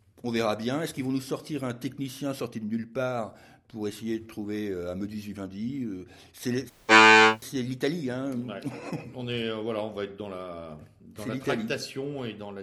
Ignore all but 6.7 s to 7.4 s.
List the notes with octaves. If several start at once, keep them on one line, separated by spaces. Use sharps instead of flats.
A2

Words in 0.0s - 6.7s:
on verra bien. Est-ce qu'ils vont nous sortir un technicien sorti de nulle part pour essayer de trouver euh, un modus vivendi euh, C'est